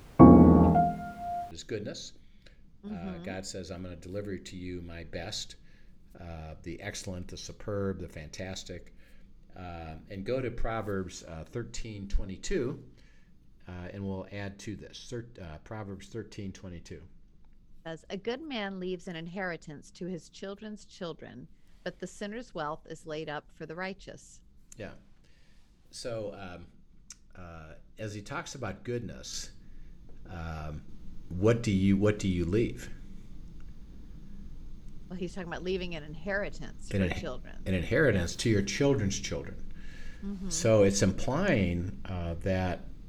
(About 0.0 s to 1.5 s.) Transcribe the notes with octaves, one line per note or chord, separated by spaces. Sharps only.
E1 B1 F2 F3 A#3 C#6
F5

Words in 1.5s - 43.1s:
is goodness. Uh, God says, "I'm going to deliver to you my best, uh, the excellent, the superb, the fantastic." Uh, and go to Proverbs uh, 13, 22, uh, and we'll add to this. Uh, Proverbs 13, 22. Says, A good man leaves an inheritance to his children's children, but the sinner's wealth is laid up for the righteous. Yeah. So um, uh, as he talks about goodness, um, what do you what do you leave? Well, he's talking about leaving an inheritance An in- children. An inheritance to your children's children. So it's implying uh, that